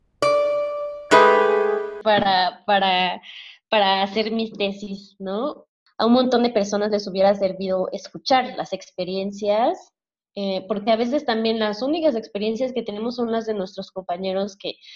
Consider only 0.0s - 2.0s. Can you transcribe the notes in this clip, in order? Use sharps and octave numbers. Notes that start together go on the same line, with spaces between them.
D5
G#3 A3 G4 G#4 B4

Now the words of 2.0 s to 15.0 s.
para, para, para hacer mis tesis, ¿no? A un montón de personas les hubiera servido escuchar las experiencias eh, porque a veces también las únicas experiencias que tenemos son las de nuestros compañeros que